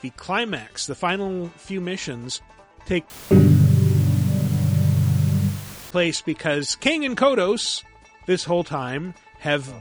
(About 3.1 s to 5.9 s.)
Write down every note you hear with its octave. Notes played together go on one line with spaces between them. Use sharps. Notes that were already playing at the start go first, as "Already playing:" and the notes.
G2 B2 D3 D#3 F#3 G3